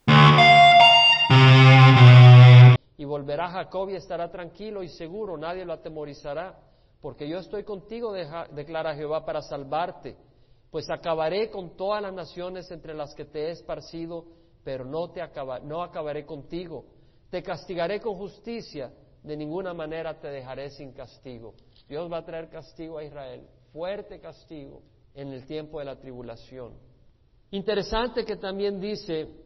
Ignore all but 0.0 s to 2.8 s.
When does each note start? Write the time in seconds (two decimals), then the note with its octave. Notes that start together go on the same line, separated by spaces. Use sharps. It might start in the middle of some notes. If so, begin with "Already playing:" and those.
0.08 D2
0.38 F5
0.81 A#5
1.30 C3
1.96 B2